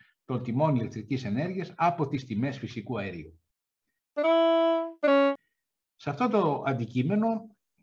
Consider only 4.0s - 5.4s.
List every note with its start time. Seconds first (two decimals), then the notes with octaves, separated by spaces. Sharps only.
4.17 D4
4.24 E4
5.03 D4
5.07 C#4